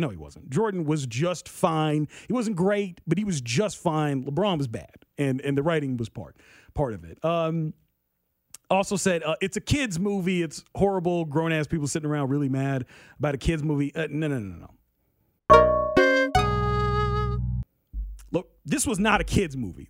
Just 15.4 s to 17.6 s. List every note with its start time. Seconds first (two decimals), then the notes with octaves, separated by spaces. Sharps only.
15.50 B1 A#4 D5 D#5 C#6
15.97 C#4 F#4 C5
16.35 B1 G#2 G#4 F#5 D#6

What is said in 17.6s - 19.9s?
Look, this was not a kids movie.